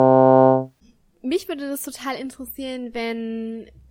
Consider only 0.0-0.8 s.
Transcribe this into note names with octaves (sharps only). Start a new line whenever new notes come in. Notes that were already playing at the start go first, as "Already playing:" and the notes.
Already playing: C3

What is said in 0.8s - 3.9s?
mich würde das total interessieren, wenn,